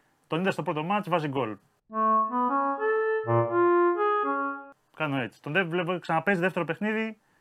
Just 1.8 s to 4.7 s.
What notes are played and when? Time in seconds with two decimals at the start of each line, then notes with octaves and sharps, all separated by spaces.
1.92 A3
2.31 B3
2.49 C#4
2.80 A4
3.26 A#2
3.47 F4
3.97 G#4
4.25 C#4